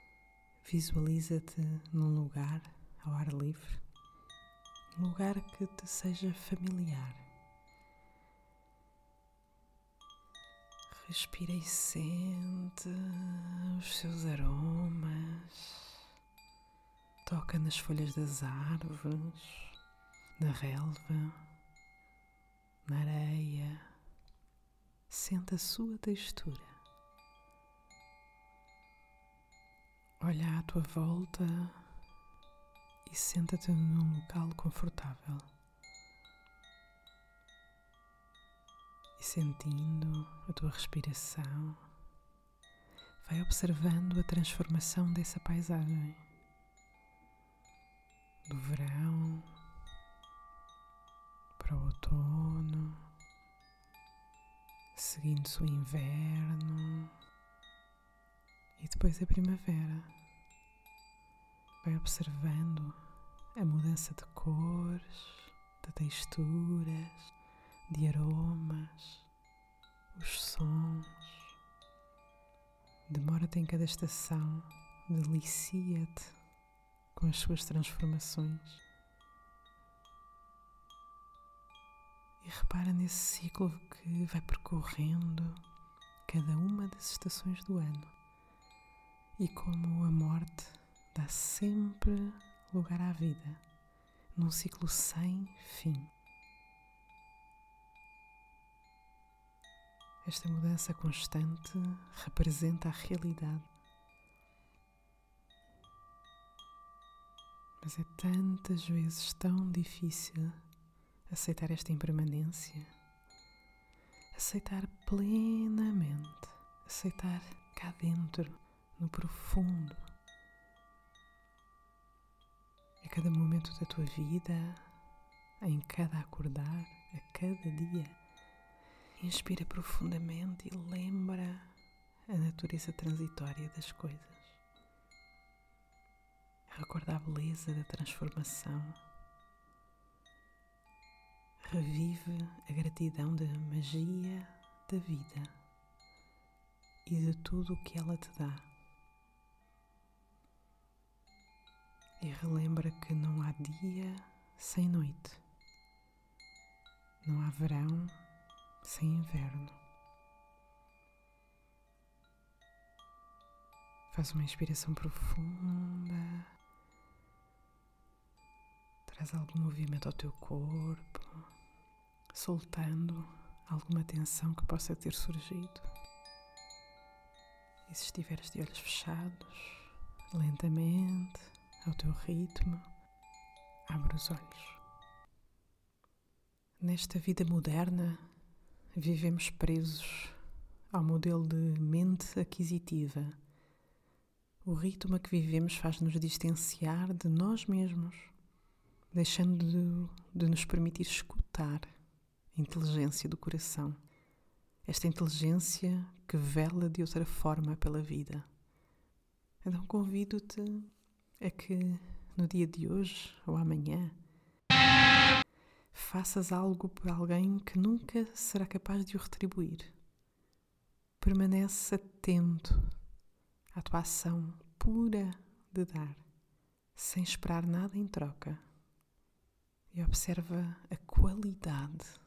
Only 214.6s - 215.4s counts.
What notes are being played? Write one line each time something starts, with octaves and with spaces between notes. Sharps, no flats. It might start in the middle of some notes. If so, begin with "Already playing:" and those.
C4 C#4